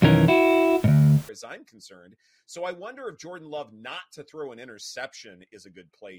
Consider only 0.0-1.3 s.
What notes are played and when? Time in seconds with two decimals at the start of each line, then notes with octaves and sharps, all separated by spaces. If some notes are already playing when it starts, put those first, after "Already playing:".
0.02 B1 F2 D#3 E3 C#4 A#4
0.28 E4 F#4
0.84 D2 G#2